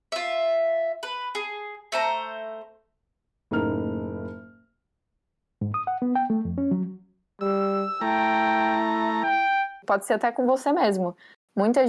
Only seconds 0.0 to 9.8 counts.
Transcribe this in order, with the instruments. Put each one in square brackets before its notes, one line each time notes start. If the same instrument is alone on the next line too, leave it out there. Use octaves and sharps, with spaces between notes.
[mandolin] F4 E5
B4
G#4
A3 C5 A#5
[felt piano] F#1 A2 A#3 D#4 A#4 F6
[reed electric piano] G#2
D#6
F#5
B3
G5
A3
F2
C#4
F#3
[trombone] G3 [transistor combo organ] E6
[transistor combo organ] A3 A#5 [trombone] E4 [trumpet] G5
[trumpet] G5